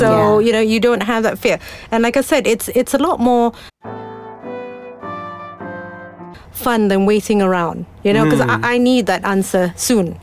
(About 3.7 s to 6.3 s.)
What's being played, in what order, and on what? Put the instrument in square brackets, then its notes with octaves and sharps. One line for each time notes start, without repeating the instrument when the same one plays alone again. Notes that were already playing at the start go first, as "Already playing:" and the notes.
[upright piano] A1 A2 G3 B3 [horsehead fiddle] A4
[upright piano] A1 A2 G3 B3 [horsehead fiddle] B4
[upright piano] A1 G2 F3 [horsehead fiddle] D5
[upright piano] A1 G2 F3 [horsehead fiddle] C5
[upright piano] F3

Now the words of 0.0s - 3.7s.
So Yeah. you know, you don't have that fear. And like I said, it's it's a lot more